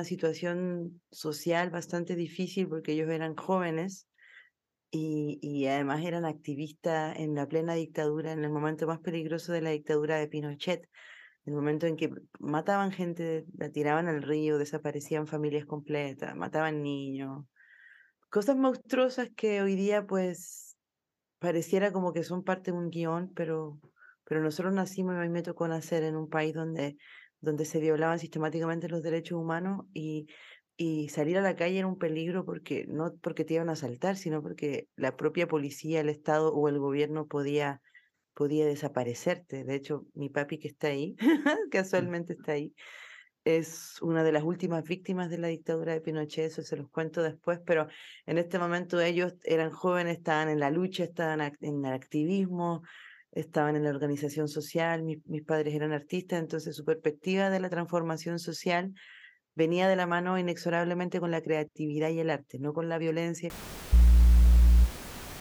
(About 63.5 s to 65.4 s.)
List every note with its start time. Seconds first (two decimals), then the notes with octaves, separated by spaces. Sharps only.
63.92 A#1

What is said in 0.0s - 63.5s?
situación social bastante difícil porque ellos eran jóvenes y, y, además eran activistas en la plena dictadura, en el momento más peligroso de la dictadura de Pinochet, el momento en que mataban gente, la tiraban al río, desaparecían familias completas, mataban niños, cosas monstruosas que hoy día pues pareciera como que son parte de un guion, pero, pero nosotros nacimos y a mí me tocó nacer en un país donde, donde se violaban sistemáticamente los derechos humanos y, y salir a la calle era un peligro porque no porque te iban a asaltar, sino porque la propia policía, el Estado o el gobierno podía, podía desaparecerte. De hecho, mi papi que está ahí, casualmente está ahí, es una de las últimas víctimas de la dictadura de Pinochet, eso se los cuento después, pero en este momento ellos eran jóvenes, estaban en la lucha, estaban en el activismo, estaban en la organización social, mis, padres eran artistas, entonces su perspectiva de la transformación social venía de la mano inexorablemente con la creatividad y el arte, no con la violencia,